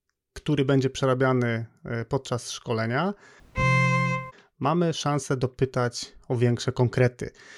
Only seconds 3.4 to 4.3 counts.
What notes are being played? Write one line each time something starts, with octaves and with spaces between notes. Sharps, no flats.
C3 F3 C5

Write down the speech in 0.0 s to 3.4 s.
który będzie przerabiany e, podczas szkolenia,